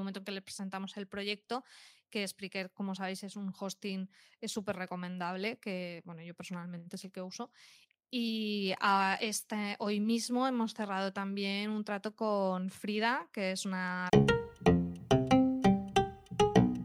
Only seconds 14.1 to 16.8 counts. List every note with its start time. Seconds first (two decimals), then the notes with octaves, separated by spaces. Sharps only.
14.13 C#2
14.29 A#4
14.66 F2
15.11 C3
15.31 C4
15.65 G3
15.96 G4
16.40 G#4
16.56 B1